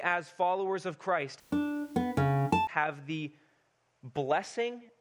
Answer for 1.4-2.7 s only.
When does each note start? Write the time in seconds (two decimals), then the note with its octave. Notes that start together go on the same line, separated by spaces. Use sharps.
1.52 D4
1.96 B3
2.17 C#3
2.52 A5